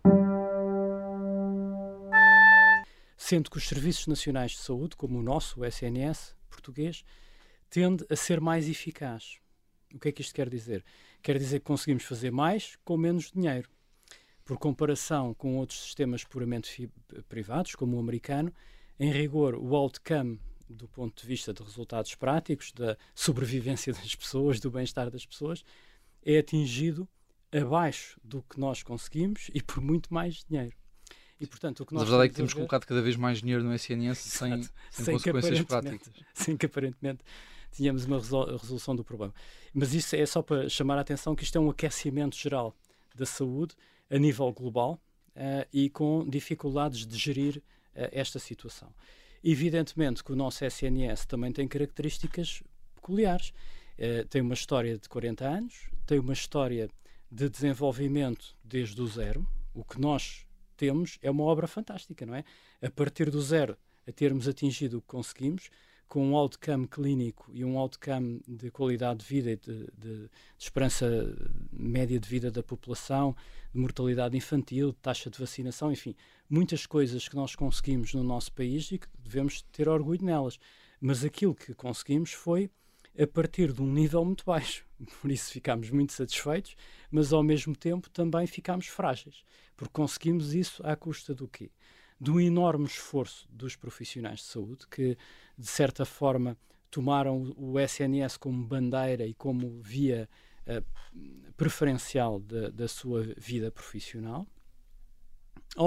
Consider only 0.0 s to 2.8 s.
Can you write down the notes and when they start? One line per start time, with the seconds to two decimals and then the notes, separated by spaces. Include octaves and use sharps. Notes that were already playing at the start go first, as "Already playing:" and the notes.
0.05 G3
2.14 A5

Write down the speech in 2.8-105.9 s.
sendo que os serviços nacionais de saúde, como o nosso, o SNS português, tende a ser mais eficaz. O que é que isto quer dizer? Quer dizer que conseguimos fazer mais com menos dinheiro. Por comparação com outros sistemas puramente privados, como o americano, em rigor, o outcome do ponto de vista de resultados práticos, da sobrevivência das pessoas, do bem-estar das pessoas, é atingido abaixo do que nós conseguimos e por muito mais dinheiro. E, portanto, o que nós Mas a verdade é que temos ver... colocado cada vez mais dinheiro no SNS sem, sem, sem consequências práticas. Sem que aparentemente tínhamos uma resolução do problema. Mas isso é só para chamar a atenção que isto é um aquecimento geral da saúde a nível global uh, e com dificuldades de gerir uh, esta situação. Evidentemente que o nosso SNS também tem características peculiares. Uh, tem uma história de 40 anos, tem uma história de desenvolvimento desde o zero. O que nós temos é uma obra fantástica, não é? A partir do zero a termos atingido o que conseguimos, com um outcome clínico e um outcome de qualidade de vida e de, de, de, esperança média de vida da população, de mortalidade infantil, de taxa de vacinação, enfim, muitas coisas que nós conseguimos no nosso país e que devemos ter orgulho nelas. Mas aquilo que conseguimos foi a partir de um nível muito baixo. Por isso ficámos muito satisfeitos, mas ao mesmo tempo também ficámos frágeis, porque conseguimos isso à custa do quê? Do enorme esforço dos profissionais de saúde que, de certa forma, tomaram o SNS como bandeira e como via uh, preferencial de, da sua vida profissional, ao